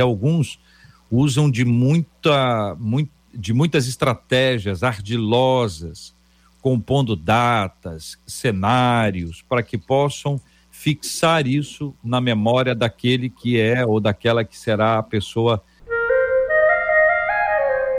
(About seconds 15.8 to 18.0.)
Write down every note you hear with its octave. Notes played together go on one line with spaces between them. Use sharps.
A#4
C5
D#5
D#5
F5
D#5
F5
G#5
D#5
C#5
C5